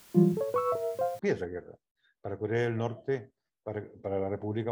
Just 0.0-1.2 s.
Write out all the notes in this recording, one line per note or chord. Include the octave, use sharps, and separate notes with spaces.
E3 F#3 G3 F4
A4 C#5
B4 C#6 E6
A#4 E5
C5 F5